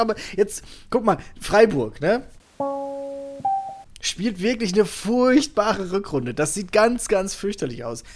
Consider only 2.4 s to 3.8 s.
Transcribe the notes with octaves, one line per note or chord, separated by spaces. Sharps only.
C#4
G5